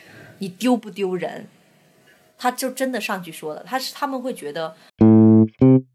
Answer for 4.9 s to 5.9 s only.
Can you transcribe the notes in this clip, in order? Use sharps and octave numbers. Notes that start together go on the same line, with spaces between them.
A2
C3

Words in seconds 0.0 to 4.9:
：“你丢不丢人？”他就真的上去说了，他是他们会觉得